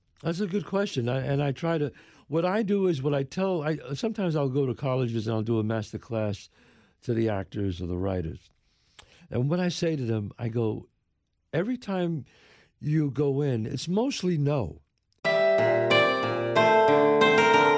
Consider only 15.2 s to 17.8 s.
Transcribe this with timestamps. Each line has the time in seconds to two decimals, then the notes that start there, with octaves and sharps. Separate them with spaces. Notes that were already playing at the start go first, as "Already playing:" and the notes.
15.24 G3 E5
15.58 A#2
15.90 C4 D5
16.23 A#2
16.56 A3 C5
16.88 D3
17.21 C4 C5
17.38 A#4
17.54 D3 A#4